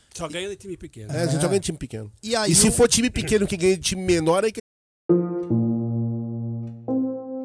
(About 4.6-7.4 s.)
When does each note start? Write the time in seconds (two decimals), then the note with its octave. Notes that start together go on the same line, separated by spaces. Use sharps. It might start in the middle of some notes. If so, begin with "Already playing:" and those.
5.09 F3
5.50 A#2
6.88 C4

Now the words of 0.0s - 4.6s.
Só ganha de time pequeno. É, a gente joga em time pequeno. E aí E se o- for time pequeno que ganha de time menor, é que